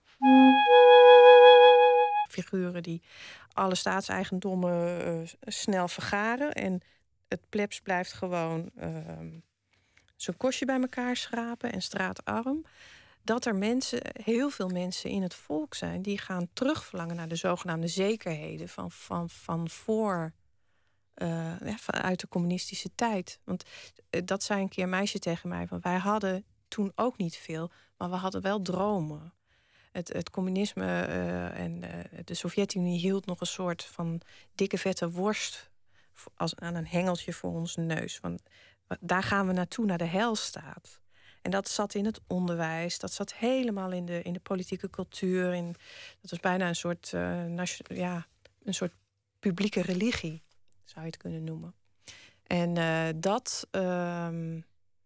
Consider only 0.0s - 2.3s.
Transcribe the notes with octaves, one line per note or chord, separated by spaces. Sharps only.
C4 G#5
B4